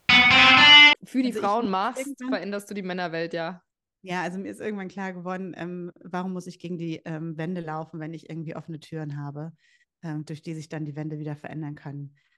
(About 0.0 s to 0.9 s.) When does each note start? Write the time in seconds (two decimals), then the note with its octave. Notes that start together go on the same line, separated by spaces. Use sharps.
0.10 B3
0.31 C4
0.38 B3
0.44 C4
0.58 D4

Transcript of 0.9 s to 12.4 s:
für die also Frauen machst, veränderst du die Männerwelt ja. Ja, also mir ist irgendwann klar geworden, ähm, warum muss ich gegen die ähm, Wände laufen, wenn ich irgendwie offene Türen habe, ähm, durch die sich dann die Wände wieder verändern können,